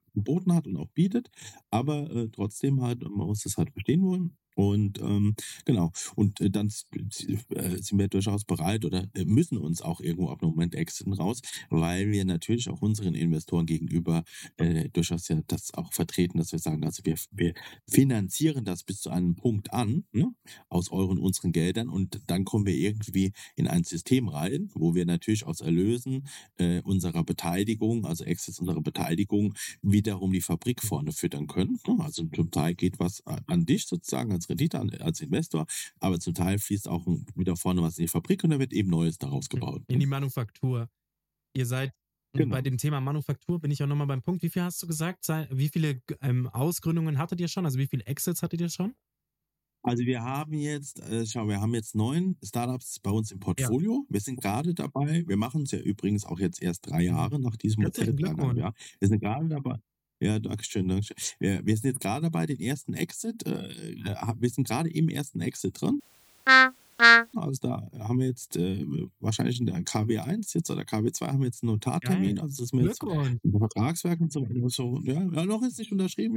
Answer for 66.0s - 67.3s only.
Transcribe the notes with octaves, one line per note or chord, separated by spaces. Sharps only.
C4
A#3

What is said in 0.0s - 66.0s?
geboten hat und auch bietet, aber äh, trotzdem halt, man muss das halt verstehen wollen. Und ähm, genau, und äh, dann äh, sind wir durchaus bereit oder äh, müssen uns auch irgendwo ab einem Moment exiten raus, weil wir natürlich auch unseren Investoren gegenüber äh, durchaus ja das auch vertreten, dass wir sagen, also wir, wir finanzieren das bis zu einem Punkt an, ne, aus euren, unseren Geldern und dann kommen wir irgendwie in ein System rein, wo wir natürlich aus Erlösen äh, unserer Beteiligung, also Exits unserer Beteiligung, wiederum die Fabrik vorne füttern können. ne. Also zum Teil geht was a- an dich sozusagen als Rendite, an, als Investor, aber zum Teil fließt auch wieder vorne was in die Fabrik und da wird eben Neues daraus gebaut. In die Manufaktur. Ihr seid Genau. bei dem Thema Manufaktur bin ich auch nochmal beim Punkt. Wie viel hast du gesagt? Wie viele ähm, Ausgründungen hattet ihr schon? Also wie viele Exits hattet ihr schon? Also wir haben jetzt, äh, schau, wir haben jetzt neun Startups bei uns im Portfolio. Wir sind gerade dabei, wir machen es ja übrigens auch jetzt erst drei Jahre nach diesem Modell. Ja, wir sind gerade dabei. Ja, Dankeschön, Dankeschön. Wir, wir sind jetzt gerade dabei, den ersten Exit. Äh, wir sind gerade im ersten Exit drin.